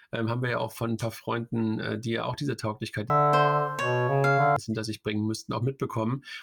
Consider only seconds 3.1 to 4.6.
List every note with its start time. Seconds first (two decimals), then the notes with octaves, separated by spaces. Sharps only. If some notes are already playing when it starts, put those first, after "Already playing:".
Already playing: D3 E5
3.33 C5
3.79 B2 C#5
4.09 C#3
4.24 F5
4.39 D3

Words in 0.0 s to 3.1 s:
ähm, haben wir ja auch von ein paar Freunden, äh, die ja auch diese Tauglichkeit